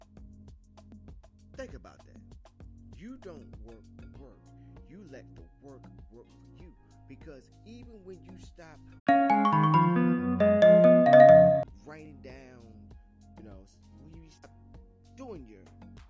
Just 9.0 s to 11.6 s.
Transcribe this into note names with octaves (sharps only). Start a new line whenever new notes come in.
C#4 F5
G#3 G#5
C#6
D#3 B5
C#6
F3 B5
B3
F#2
G#3 D#5
F3 D#5
B3 D#5
C#3 F5
D#5
F5
F2 D#5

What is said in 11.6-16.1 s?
writing down, you know, when you stop doing your,